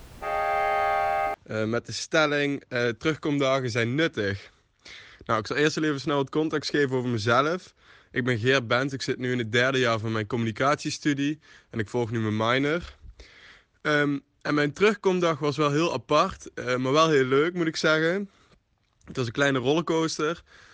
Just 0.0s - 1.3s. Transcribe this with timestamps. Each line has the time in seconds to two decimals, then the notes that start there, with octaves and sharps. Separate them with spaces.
0.22 G#4 C#5 D#5 F5 G5 A5